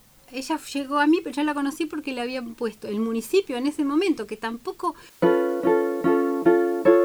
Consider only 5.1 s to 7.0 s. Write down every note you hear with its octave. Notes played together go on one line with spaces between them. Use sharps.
C#4 F4 A4 B4
C#4 F4 A4
C#4 F4 A4
C#4 F4 A4
F4 A4 C#5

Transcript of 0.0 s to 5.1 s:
Ella llegó a mí, pero ya la conocí porque le habían puesto el municipio en ese momento, que tampoco